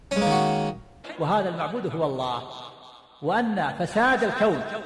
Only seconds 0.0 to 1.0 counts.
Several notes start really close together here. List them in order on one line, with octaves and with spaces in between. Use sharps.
C#4 G#3 A#3 D#3 F#4